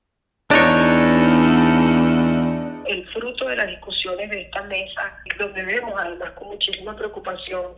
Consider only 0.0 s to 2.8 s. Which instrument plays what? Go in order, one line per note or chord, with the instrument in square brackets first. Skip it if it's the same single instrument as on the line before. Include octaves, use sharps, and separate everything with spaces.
[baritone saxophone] E2 [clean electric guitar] D4 D#4 C#5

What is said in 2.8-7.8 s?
el fruto de las discusiones de esta mesa, donde vemos además con muchísima preocupación